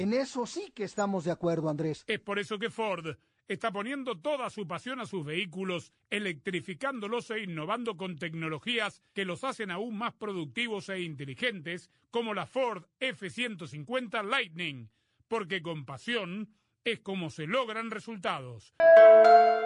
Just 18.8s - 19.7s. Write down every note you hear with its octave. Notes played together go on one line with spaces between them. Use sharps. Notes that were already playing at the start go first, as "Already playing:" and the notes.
Already playing: E4
A3
F5